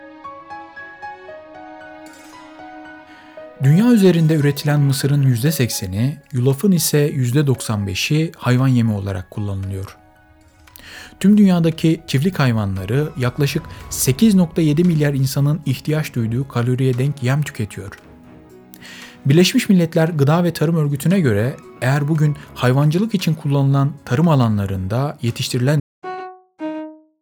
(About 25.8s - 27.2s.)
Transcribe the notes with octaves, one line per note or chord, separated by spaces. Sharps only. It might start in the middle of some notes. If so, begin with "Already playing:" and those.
F#4
D#4